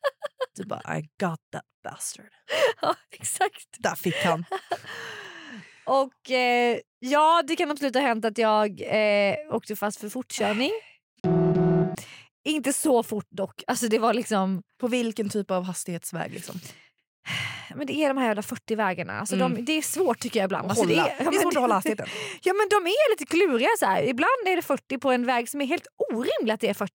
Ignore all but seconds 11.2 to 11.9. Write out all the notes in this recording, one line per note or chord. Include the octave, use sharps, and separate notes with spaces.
E3 F#3
E3 F#3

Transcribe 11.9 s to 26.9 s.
Inte så fort dock. Alltså det var liksom, På vilken typ av hastighetsväg? Liksom? men det är de här jävla 40-vägarna. Alltså Mm. de, det är svårt tycker jag ibland. Alltså, det, är, det är svårt att hålla hastigheten. Ja men de är lite kluriga så här. Ibland är det 40 på en väg som är helt orimligt att det är 40.